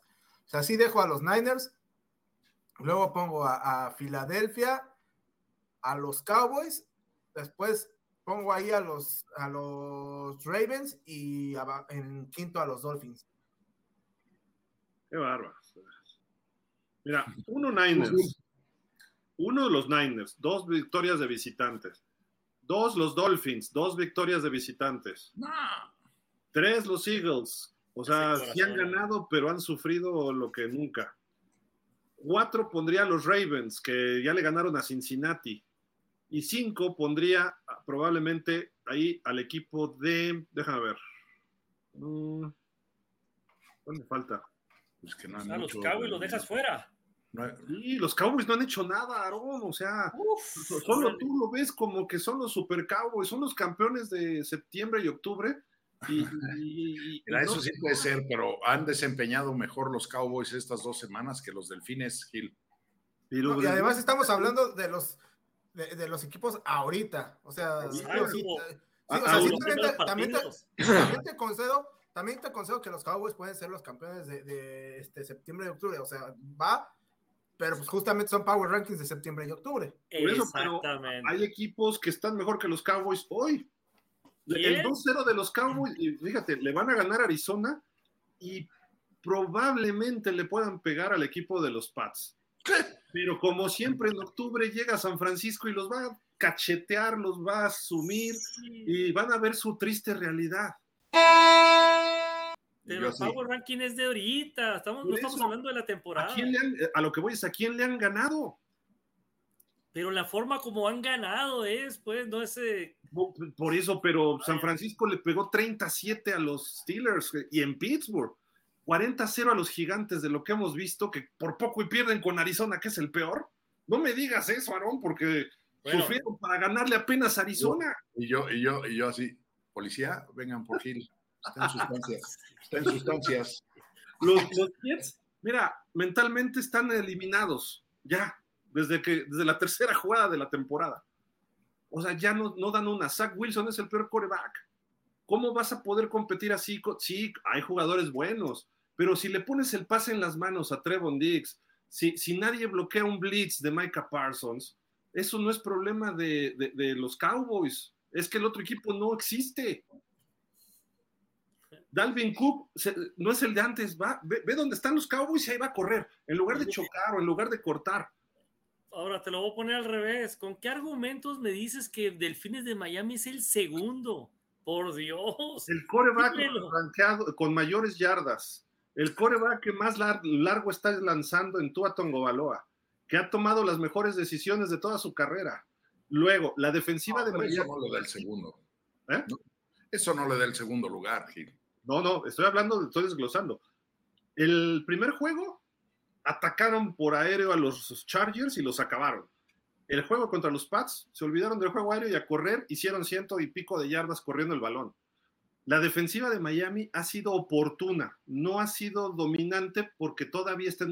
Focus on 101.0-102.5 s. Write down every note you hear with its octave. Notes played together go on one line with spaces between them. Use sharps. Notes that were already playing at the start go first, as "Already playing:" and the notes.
E4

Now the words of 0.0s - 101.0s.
O sea, sí dejo a los Niners. Luego pongo a, a Filadelfia, a los Cowboys. Después pongo ahí a los, a los Ravens y en quinto a los Dolphins. Qué bárbaro. Mira, uno Niners. Uno los Niners, dos victorias de visitantes. Dos los Dolphins, dos victorias de visitantes. Tres los Eagles. O sea, sí han ganado, pero han sufrido lo que nunca. Cuatro pondría a los Ravens, que ya le ganaron a Cincinnati. Y cinco pondría probablemente ahí al equipo de. Déjame ver. Mm, ¿Dónde falta? Pues que no O sea, los mucho- Cowboys los dejas fuera. Sí, los Cowboys no han hecho nada, Aaron. O sea, Uf, solo tú lo ves como que son los Super Cowboys, son los campeones de septiembre y octubre. Y, y- y- y Mira, no- eso sí puede ser, pero han desempeñado mejor los Cowboys estas dos semanas que los Delfines, Gil. No, y además estamos hablando de los de, de los equipos ahorita. O sea, también te concedo, también te concedo que los Cowboys pueden ser los campeones de, de, este, septiembre y octubre. O sea, va, pero pues justamente son Power Rankings de septiembre y octubre. Por eso, pero Exactamente. hay equipos que están mejor que los Cowboys hoy. ¿Quién? El 2-0 de los Cowboys, y fíjate, le van a ganar a Arizona y probablemente le puedan pegar al equipo de los Pats. Pero como siempre en octubre llega a San Francisco y los va a cachetear, los va a asumir y van a ver su triste realidad.